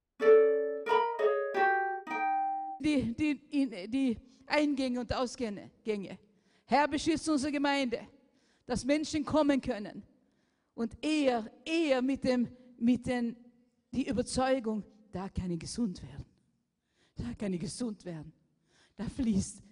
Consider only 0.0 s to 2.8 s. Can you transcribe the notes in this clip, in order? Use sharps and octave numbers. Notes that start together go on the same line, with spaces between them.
C#4 A4 D5
A#4 D#5 A#5 B5
G#4 C#5 D#5
F#4 G4
D#4 G5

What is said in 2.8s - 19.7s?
die, die, die Eingänge und Ausgänge. Herr, beschütze unsere Gemeinde, dass Menschen kommen können und eher, eher mit, dem, mit den, die Überzeugung, da kann ich gesund werden. Da kann ich gesund werden. Da fließt